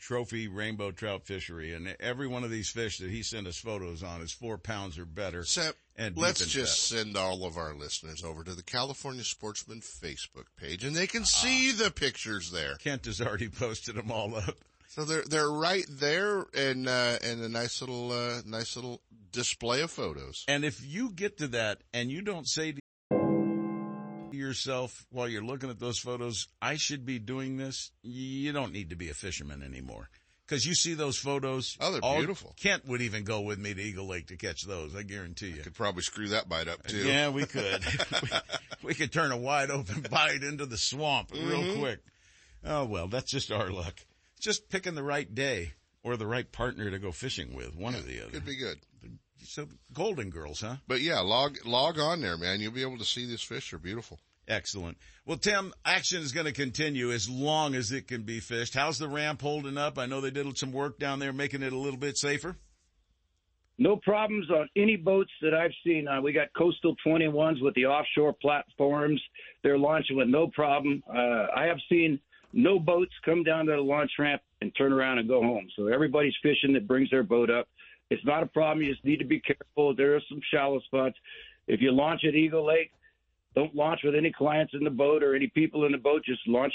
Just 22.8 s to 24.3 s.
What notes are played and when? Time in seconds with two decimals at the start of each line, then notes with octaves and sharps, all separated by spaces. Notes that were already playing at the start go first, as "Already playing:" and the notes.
23.11 D3 E3 G3 G#3 D4 C5